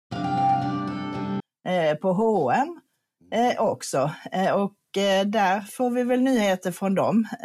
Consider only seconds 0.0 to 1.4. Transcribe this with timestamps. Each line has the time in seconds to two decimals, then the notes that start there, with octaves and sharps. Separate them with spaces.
0.11 C3 G3 D4 F5
0.24 G5
0.37 F5
0.49 F5
0.61 C3 G3 D4 D5
0.87 A4
1.13 C3 G3 D4